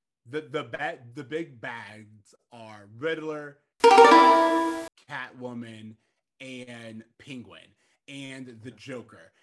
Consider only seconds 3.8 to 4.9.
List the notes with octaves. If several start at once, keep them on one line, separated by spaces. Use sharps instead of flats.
A#4
G4
A#4
D5
E4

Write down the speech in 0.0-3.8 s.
the the bat the big bags are Riddler,